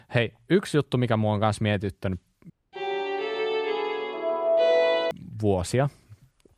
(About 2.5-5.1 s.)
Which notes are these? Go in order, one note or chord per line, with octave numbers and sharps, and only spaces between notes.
F#3 G4
D4
F#4
A#3 A4
F#3
D4
B3 G#4
A4
C#5
E4
B3
A4
F#3 B4
C#4
E4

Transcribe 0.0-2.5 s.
Hei, yksi juttu, mikä mua on kanssa mietittänyt